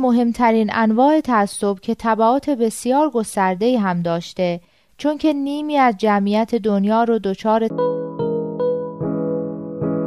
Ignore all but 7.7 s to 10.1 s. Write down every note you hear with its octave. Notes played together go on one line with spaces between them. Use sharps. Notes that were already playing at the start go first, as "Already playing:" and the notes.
Already playing: E3 G#3 C#4
B4
E3 G#3 C#4 A#4
B4
E3 G#3 C#4
E3 G#3 C#4